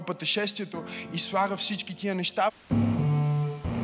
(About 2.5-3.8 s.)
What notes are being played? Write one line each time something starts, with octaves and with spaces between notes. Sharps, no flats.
G#2 E3 A#3 C4
D3
E2 A#2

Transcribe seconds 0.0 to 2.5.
е пътешествието и слага всички тия неща